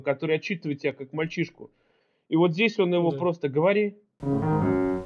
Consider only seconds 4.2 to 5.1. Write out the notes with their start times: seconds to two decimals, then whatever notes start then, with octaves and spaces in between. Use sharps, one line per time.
4.23 C#3
4.32 A2
4.42 D#3
4.52 G#2
4.61 F#2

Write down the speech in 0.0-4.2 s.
который отчитывает тебя как мальчишку. И вот здесь он его да. просто говори,